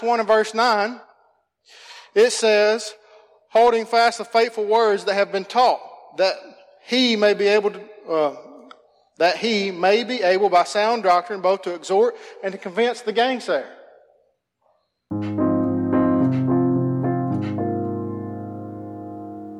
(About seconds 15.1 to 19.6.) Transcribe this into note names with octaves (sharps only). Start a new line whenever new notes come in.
G#2
F3 C4 D#4
G#2
F3 C4 D#4
C3
F3 C4 F4
C3
F3 C4 F4
G#2
A#3 F4